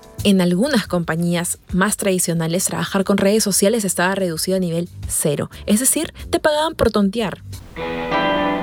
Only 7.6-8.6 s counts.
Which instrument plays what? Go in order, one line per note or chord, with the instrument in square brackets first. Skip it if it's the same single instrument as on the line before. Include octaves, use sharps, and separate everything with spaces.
[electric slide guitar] E3 B3 G#4 [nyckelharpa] B4
[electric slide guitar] D3 F3 G3 [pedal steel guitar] D4 [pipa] E4 G4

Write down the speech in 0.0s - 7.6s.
en algunas compañías más tradicionales trabajar con redes sociales estaba reducido a nivel cero. Es decir, te pagaban por tontear.